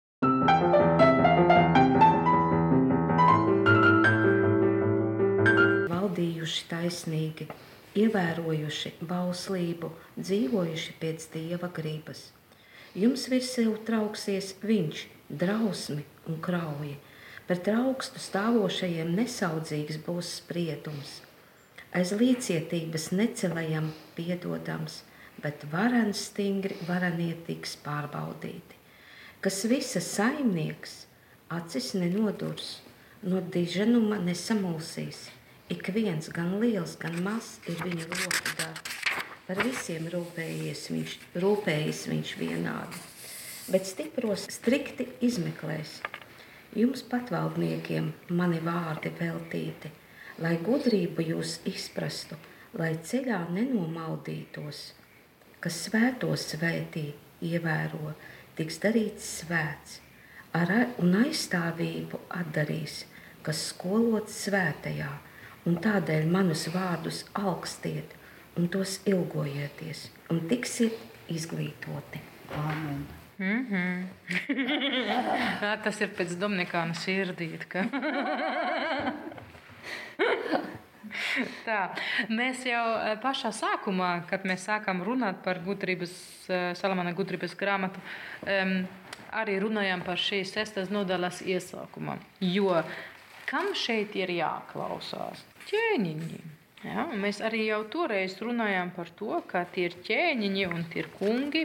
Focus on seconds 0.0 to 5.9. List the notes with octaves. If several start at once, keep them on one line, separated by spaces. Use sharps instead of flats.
C3 E6
E2
G5
F3
D5
E2
C3 E5
E2
F5
F3
F5
E2
C3 G5
E2
A5
E2
B5
E2
E2
C3
E2
E2
B5
A2 C6
G3
A2 F6
E6
A2 F6
A2 G6
G3
A2
G3
A2
G3
G3
A2
G6
G3 F6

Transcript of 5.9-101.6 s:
valdījuši taisnīgi, ievērojuši bauslību, dzīvojuši pēc dieva gribas. Jums virsū trauksies viņš, drausmi un krauji. Par traukstu stāvošajiem nesaudzīgs būs spriedums. Aiz līdzietības necelajam piedodams, bet varens stingri varenie tiks pārbaudīti. Kas visa saimnieks, acis nenodurs, no diženuma nesamulsīs. Ik viens, gan liels, gan mazs, ir viņa roku darbs. Par visiem rūpējies viņš, rūpējas viņš vienādi, bet stipros strikti izmeklēs. Jums patvaldniekiem mani vārdi veltīti, lai gudrību jūs izprastu, lai ceļā nenomaldītos, kas svētos svētī, ievēro, tiks darīts svēts, ar un aizstāvību atdarīs, kas skolots svētajā, un tādēļ manus vārdus augstiet un tos ilgojieties, un tiksiet izglītoti. Amen. Mm -hmm. Tas ir pēc Dominikāna sirdīt. Tā, mēs jau eh, pašā sākumā, kad mēs sākām runāt par gudrības, eh, Salamana gudrības grāmatu, um, arī runājām par šīs sestas nodaļas iesākumu. Jo kam šeit ir jāklausās? Ķēniņiem. Ja, mēs arī jau toreiz runājām par to, ka tie ir ķēniņi un tie ir kungi,